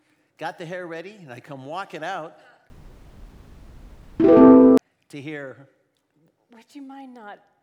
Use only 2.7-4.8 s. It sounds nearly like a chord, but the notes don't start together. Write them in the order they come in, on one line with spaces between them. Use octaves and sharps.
E4 G4 B4 A4 C4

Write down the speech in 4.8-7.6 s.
to hear Would you mind not